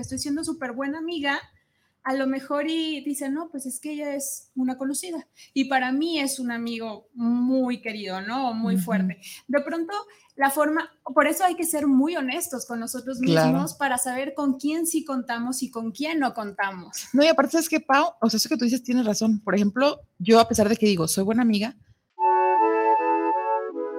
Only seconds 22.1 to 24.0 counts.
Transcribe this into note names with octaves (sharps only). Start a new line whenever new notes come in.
F#4 C#5 A5
E4 A4 C#5
E4 G#4 B4
F#4 A4 C#5
C#4 E4 G#4 B4